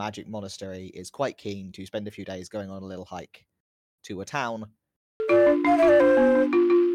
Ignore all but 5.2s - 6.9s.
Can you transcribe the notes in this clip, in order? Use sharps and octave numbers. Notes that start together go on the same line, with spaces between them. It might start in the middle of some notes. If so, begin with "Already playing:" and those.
Already playing: A4
F4 D5
D4
D4 F5
F4 E5
D5
D4 C5
B3
D4
F4
F4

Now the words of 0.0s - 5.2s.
magic monastery is quite keen to spend a few days going on a little hike to a town